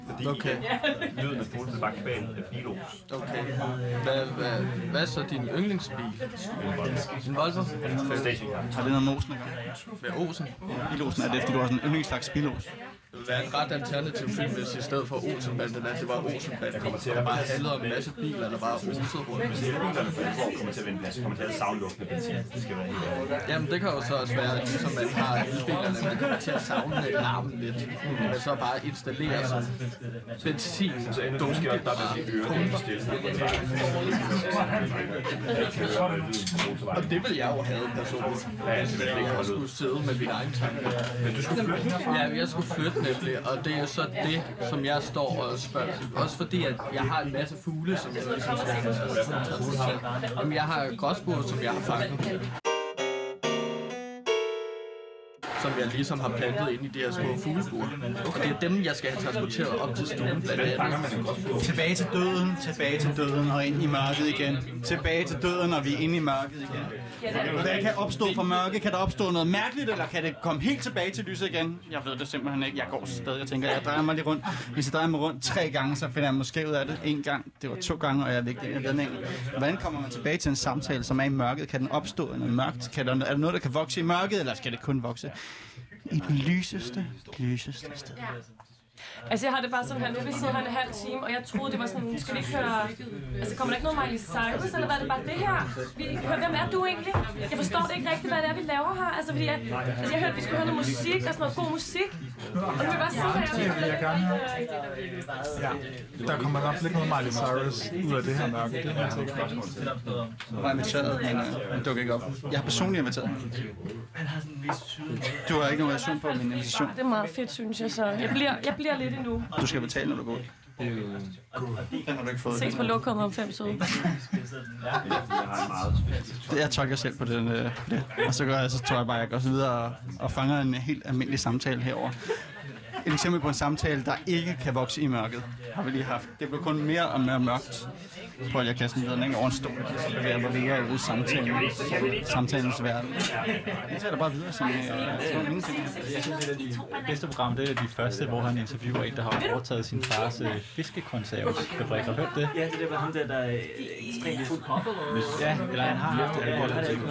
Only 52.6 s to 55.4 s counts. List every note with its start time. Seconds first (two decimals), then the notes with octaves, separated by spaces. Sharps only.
52.65 D4 D#4 G4 A#4 C5
52.98 C3 C#4 D#5 F#5
53.43 C3 D#3 A#3 F#4 D5 A#5
53.90 B3
54.26 E4 F#4 A4 A#4 C#5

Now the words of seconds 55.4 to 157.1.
som jeg ligesom har plantet ind i de her små fuglebur. Og det er dem, jeg skal have transporteret op til stuen, blandt andet. Tilbage til døden, tilbage til døden og ind i mørket igen. Tilbage til døden, og vi er inde i mørket igen. Hvad kan opstå fra mørke? Kan der opstå noget mærkeligt, eller kan det komme helt tilbage til lyset igen? Jeg ved det simpelthen ikke. Jeg går stadig og tænker, jeg drejer mig lige rundt. Hvis jeg drejer mig rundt tre gange, så finder jeg måske ud af det en gang. Det var to gange, og jeg er ikke den enkelt. Hvordan kommer man tilbage til en samtale, som er i mørket? Kan den opstå i mørkt? Kan der, er der noget, der kan vokse i mørket, eller skal det kun vokse i den lyseste, lyseste sted? Altså, jeg har det bare sådan her, nu har vi siddet her en halv time, og jeg troede, det var sådan, skal vi ikke høre... Altså, kommer der ikke noget Miley Cyrus, eller hvad er det bare det her? Vi, hør, hvem er du egentlig? Jeg forstår det ikke rigtigt, hvad det er, vi laver her. Altså, fordi jeg, altså, jeg hørte, at vi skulle høre noget musik, og sådan noget god musik. Og nu vil jeg bare sidde her, og vil jeg gerne høre. Ja, der kommer i hvert fald ikke noget Miley Cyrus ud af det her mørke. Det er helt sikkert. Jeg var inviteret, men øh, han dukker ikke op. Jeg har personligt inviteret. Du har ikke nogen reaktion på min invitation. Det er meget fedt, synes jeg, så jeg bliver, jeg bliver lidt endnu. Du skal betale, når du går ud. Den har du ikke fået. Ses på lokummet om fem søde. Det- Jeg tolker selv på den, øh, det. Og så, gør jeg, så tror jeg bare, at jeg går så videre og, og fanger en helt almindelig samtale herover. Et eksempel på en samtale, der ikke kan vokse i mørket, har vi lige haft. Det blev kun mere og mere mørkt. Jeg tror, jeg kaster den ikke over en stol, så bevæger jeg mig videre ud i samtalen, samtalens verden. Jeg tager bare videre som øh, ingenting. Jeg synes, et af de bedste program, det er de første, hvor han interviewer en, der har overtaget sin fars øh, fiskekonservesfabrik. Har du hørt det? Ja, det var ham der, der er ekstremt fuld kop, eller Ja, eller han har haft det,